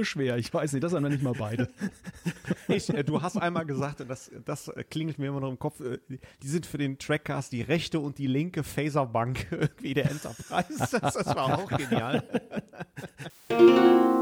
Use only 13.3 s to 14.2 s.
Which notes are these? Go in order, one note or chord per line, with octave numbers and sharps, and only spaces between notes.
A#3
F4
C4
F#4
E4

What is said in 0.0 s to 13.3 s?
schwer. Ich weiß nicht, das sind wir nicht mal beide. Ich, äh, du hast einmal gesagt, das, das klingelt mir immer noch im Kopf, äh, die sind für den Trackcast die rechte und die linke Phaserbank irgendwie der Enterprise. Das, das war auch genial.